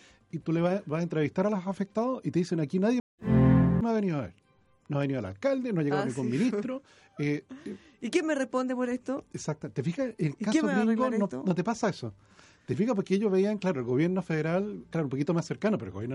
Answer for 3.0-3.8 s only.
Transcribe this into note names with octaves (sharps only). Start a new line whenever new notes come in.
D2 C3 F3 A3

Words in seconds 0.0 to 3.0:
y tú le vas, vas a entrevistar a los afectados y te dicen aquí nadie